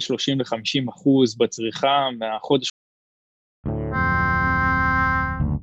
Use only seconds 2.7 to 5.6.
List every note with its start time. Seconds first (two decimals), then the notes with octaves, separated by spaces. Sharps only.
3.66 D2 A2
3.93 D1 F2 C4
5.40 F#1 D2